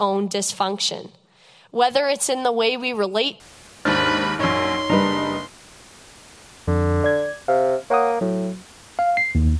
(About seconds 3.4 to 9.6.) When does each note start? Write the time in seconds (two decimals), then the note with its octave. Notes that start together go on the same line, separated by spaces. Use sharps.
3.85 D#2 G#2 D4 B4 C5 B5 F6 A6
4.39 A#1 F#2 D#4 C#5 C6
4.90 F#1 G3 D4 D#4 B4 A#5
6.68 F2 D3
7.04 D5 G#6
7.48 C3 F5
7.90 A#3 C#5 F#5 D#6
8.21 A2 F#3
8.99 F5
9.17 C7
9.35 D#2